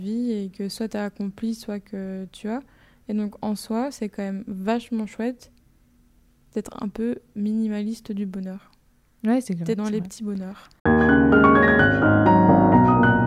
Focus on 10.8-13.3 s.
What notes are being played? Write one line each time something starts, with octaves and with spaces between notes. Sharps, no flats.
D#2 G#6
G#6
C#3 F#6
G#3 F6
C#6
C#4 G#6
A#6
G#6
G#1 F#6
G#2 F6
F#3 A#5
G#1
B1 A#5
D#6
A#2
F#6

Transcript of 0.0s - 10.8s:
vie et que soit tu as accompli, soit que tu as. Et donc, en soi, c'est quand même vachement chouette d'être un peu minimaliste du bonheur. Ouais, c'est. T'es dans les vrai. petits bonheurs.